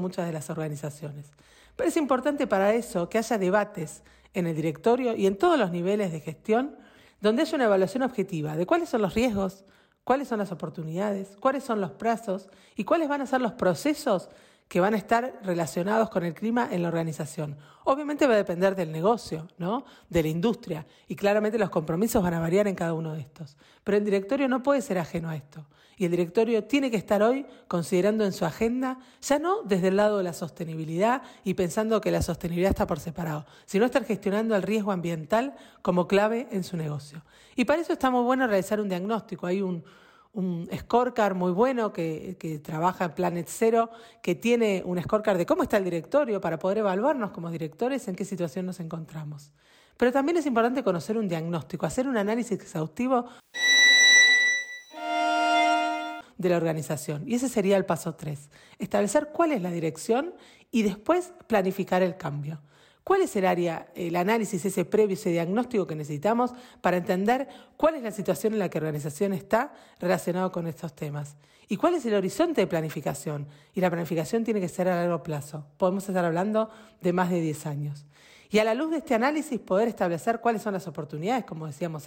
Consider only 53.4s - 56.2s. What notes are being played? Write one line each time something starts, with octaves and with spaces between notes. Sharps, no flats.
B6
D#4 F5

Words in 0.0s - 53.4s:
muchas de las organizaciones. Pero es importante para eso que haya debates en el directorio y en todos los niveles de gestión, donde haya una evaluación objetiva de cuáles son los riesgos, cuáles son las oportunidades, cuáles son los plazos y cuáles van a ser los procesos que van a estar relacionados con el clima en la organización. Obviamente va a depender del negocio, ¿no? De la industria. Y claramente los compromisos van a variar en cada uno de estos. Pero el directorio no puede ser ajeno a esto. Y el directorio tiene que estar hoy considerando en su agenda, ya no desde el lado de la sostenibilidad y pensando que la sostenibilidad está por separado, sino estar gestionando el riesgo ambiental como clave en su negocio. Y para eso está muy bueno realizar un diagnóstico. Hay un, un scorecard muy bueno que, trabaja en Planet Zero, que tiene un scorecard de cómo está el directorio para poder evaluarnos como directores en qué situación nos encontramos. Pero también es importante conocer un diagnóstico, hacer un análisis exhaustivo